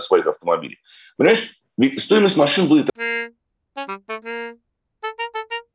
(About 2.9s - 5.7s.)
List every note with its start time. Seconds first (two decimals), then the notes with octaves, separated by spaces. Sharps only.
2.98 A#3
3.77 C#4
3.88 G3
4.09 A3
4.25 A#3
5.04 A4
5.19 A#4
5.35 A4
5.51 A#4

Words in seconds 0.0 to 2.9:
своих автомобилей. Понимаешь, ведь стоимость машин будет